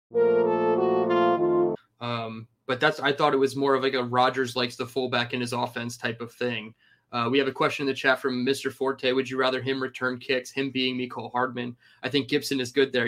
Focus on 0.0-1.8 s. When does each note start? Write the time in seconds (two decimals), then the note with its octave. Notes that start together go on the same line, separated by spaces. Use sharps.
0.13 A#2 F3 A3 A#4
0.44 A4
0.75 F#4
1.06 F4
1.36 F2 D#3 A3 F4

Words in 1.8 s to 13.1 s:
Um, but that's I thought it was more of like a Rodgers likes the fullback in his offense type of thing. Uh, we have a question in the chat from Mr. Forte. Would you rather him return kicks, him being Mecole Hardman? I think Gipson is good there.